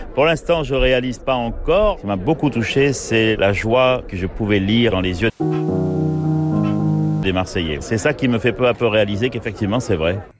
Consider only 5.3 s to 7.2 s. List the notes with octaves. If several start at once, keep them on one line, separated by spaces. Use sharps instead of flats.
D#3 F#4
F#2
D#3
D#3
G#2
D#3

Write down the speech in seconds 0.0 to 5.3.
Pour l'instant, je réalise pas encore. Ce qui m'a beaucoup touché, c'est la joie que je pouvais lire dans les yeux